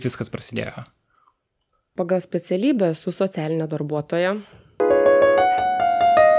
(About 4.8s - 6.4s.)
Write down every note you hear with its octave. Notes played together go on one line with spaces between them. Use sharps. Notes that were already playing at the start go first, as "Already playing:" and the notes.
Already playing: D#4 F4 G#4 B4
C#5
C#5
C#5
F#5
F#5
F5
F5
D#5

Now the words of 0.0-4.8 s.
viskas prasidėjo. Pagal specialybę su socialinė darbuotoja.